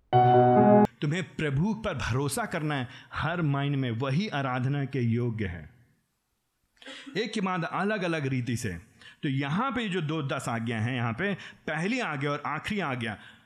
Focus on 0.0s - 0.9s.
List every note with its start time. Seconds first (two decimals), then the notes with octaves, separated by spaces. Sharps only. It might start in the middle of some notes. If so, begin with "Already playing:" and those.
0.13 B2 F#5
0.34 B2
0.56 G#3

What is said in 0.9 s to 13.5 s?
तुम्हें प्रभु पर भरोसा करना है, हर माइंड में वही आराधना के योग्य है। एक के बाद अलग अलग रीति से तो यहाँ पे जो दो दस आज्ञा हैं, यहाँ पे पहली आज्ञा और आखिरी आज्ञा